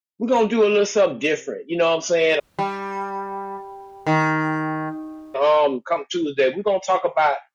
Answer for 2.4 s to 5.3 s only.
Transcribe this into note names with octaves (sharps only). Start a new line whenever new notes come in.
G3
D#3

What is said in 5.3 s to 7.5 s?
Um, come Tuesday, we're gonna talk about